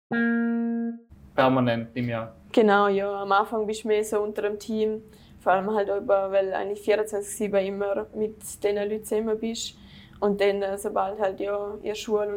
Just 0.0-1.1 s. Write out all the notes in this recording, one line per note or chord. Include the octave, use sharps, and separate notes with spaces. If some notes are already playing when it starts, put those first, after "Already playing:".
A#3